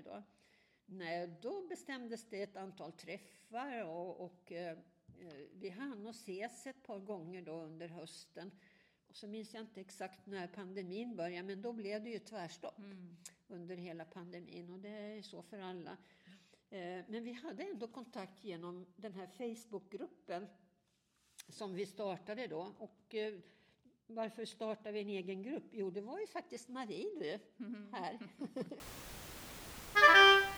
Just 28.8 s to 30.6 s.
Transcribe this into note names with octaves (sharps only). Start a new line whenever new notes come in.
G#4
D5
E4
G4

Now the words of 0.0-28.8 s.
då. Nej, då bestämdes det ett antal träffar och, och eh, vi hann att ses ett par gånger då under hösten. Och så minns jag inte exakt när pandemin började, men då blev det ju tvärstopp mm. under hela pandemin och det är så för alla. Eh, men vi hade ändå kontakt genom den här Facebookgruppen som vi startade då. Och eh, varför startade vi en egen grupp? Jo, det var ju faktiskt Marie du, här.